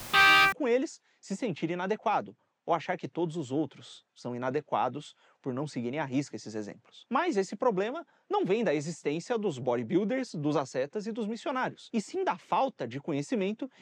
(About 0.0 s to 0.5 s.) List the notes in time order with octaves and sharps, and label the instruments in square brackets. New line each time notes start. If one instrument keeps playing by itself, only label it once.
[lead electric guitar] D#3 [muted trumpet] G4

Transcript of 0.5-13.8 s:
com eles, se sentir inadequado ou achar que todos os outros são inadequados por não seguirem à risca esses exemplos. Mas esse problema não vem da existência dos bodybuilders, dos ascetas e dos missionários, e sim da falta de conhecimento